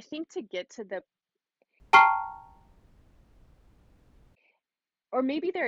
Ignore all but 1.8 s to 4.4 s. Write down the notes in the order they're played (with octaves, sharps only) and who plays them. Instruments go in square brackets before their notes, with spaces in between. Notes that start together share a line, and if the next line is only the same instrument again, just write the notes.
[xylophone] G5 A5 A#5 C#6 F6 C7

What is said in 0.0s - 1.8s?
think to get to the,